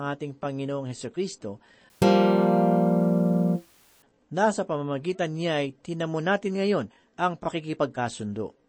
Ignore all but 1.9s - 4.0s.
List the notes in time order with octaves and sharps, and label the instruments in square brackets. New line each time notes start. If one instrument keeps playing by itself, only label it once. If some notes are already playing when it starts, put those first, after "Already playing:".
[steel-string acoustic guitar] F3 G3 A#3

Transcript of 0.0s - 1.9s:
ating Panginoong Heso Kristo,